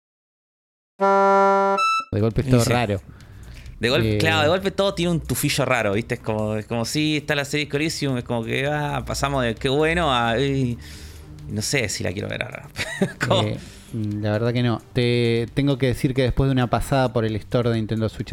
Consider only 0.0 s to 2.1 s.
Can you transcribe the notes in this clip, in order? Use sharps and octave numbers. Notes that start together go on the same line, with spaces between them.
G3
E6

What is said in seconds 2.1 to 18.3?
de golpe es todo sí. raro. De golpe, Eh, claro, de golpe todo tiene un tufillo raro, ¿viste? Es como, es como si está la serie Coliseum, es como que ah, pasamos de qué bueno a. No sé si la quiero ver ahora. Eh, la verdad que no. Te tengo que decir que después de una pasada por el store de Nintendo Switch